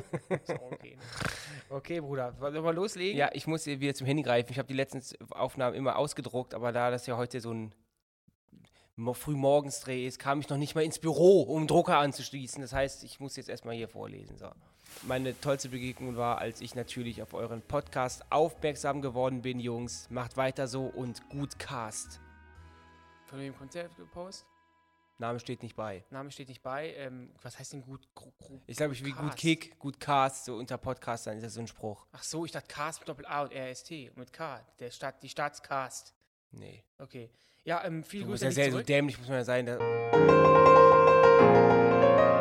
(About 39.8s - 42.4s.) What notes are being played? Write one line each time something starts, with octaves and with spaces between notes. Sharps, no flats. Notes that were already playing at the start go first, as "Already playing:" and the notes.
Already playing: A#2 G#3 A#4
F#2 D#3 G#3 A#4
C5
C5
A#4
C5
A#4
A#4
C5
A#4
A#2 F3 C4 G#4
A#4
A#4
C5
C#5
D#5